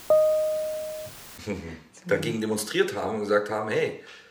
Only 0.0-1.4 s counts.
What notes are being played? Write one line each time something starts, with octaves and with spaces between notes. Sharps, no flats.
D#5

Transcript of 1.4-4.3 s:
dagegen demonstriert haben und gesagt haben, hey,